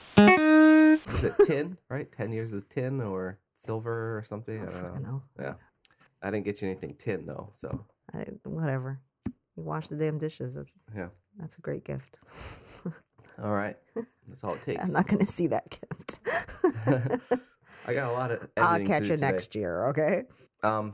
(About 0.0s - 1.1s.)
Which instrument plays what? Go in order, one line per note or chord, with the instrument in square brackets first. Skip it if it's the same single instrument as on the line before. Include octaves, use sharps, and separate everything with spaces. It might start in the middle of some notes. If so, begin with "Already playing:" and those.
[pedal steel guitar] G#3
F#4
D#4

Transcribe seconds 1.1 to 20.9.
Is it tin? right? Ten years is tin or silver or something. I don't know. know. Yeah, I didn't get you anything tin though. So I, whatever. You wash the damn dishes. That's yeah. that's a great gift. All right, that's all it takes. I'm not going to see that gift. I got a lot of. I'll catch you today. next year. Okay. Um.